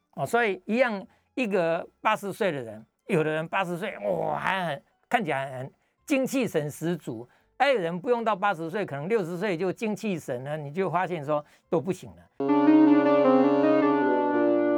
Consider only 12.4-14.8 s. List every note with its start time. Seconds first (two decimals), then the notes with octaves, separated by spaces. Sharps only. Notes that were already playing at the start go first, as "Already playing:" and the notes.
Already playing: C#3
12.48 D4
12.67 D#4
12.87 D4
13.05 D4
13.24 C4
13.44 D4
13.63 D#4
13.82 C#3 D4
14.03 C3
14.08 B2
14.33 A#2